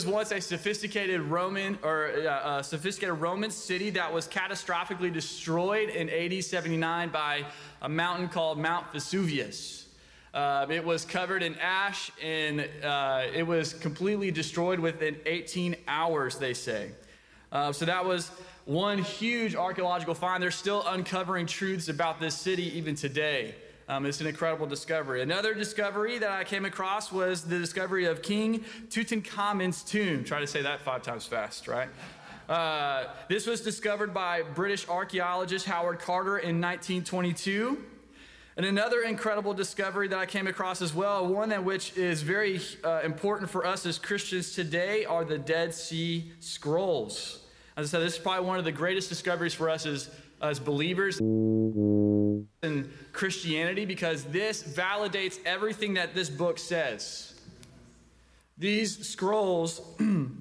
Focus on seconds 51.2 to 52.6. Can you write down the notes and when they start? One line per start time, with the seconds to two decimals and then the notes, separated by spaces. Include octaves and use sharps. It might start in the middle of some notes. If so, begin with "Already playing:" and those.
Already playing: A2
51.74 G#2